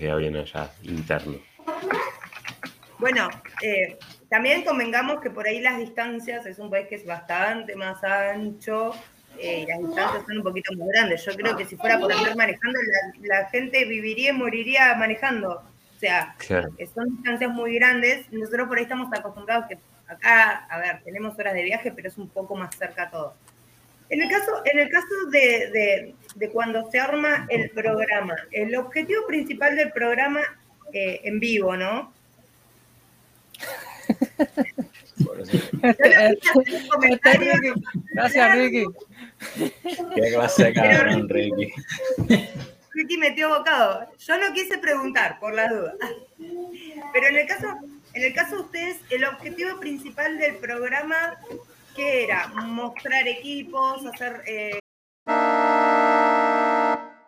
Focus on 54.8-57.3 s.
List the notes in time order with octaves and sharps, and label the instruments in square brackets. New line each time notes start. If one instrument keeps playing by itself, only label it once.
[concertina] A#3 D4 D#4 E5